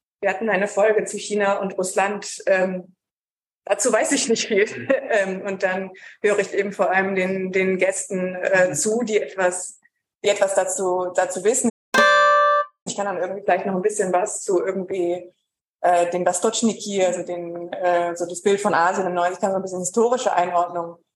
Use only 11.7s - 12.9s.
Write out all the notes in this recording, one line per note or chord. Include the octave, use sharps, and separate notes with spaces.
C5 D5